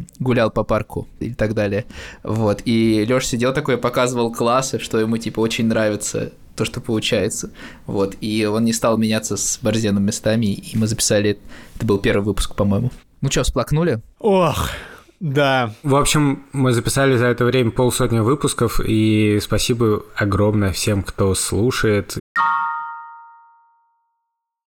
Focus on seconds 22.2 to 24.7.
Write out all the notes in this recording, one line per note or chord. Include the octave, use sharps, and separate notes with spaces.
A#5 C#6 D#6 F6 A#6